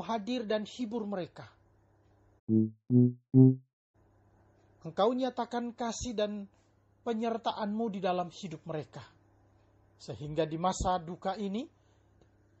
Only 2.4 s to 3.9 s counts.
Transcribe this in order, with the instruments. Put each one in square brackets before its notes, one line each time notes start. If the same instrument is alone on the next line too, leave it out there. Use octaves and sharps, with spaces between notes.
[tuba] A2
B2
C3